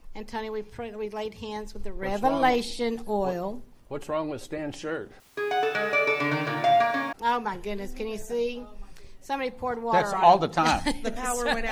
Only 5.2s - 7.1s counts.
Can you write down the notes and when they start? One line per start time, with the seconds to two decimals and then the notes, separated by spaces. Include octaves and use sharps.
5.37 G#4
5.51 F#5
5.63 A4
5.75 G#3
5.93 D5
6.07 A4
6.20 D3
6.31 D#3
6.47 A#2
6.64 F5
6.80 A#3
6.94 C#4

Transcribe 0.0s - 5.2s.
and Tony. We prayed, we laid hands with the wrong? Revelation oil. What's wrong with Stan's shirt?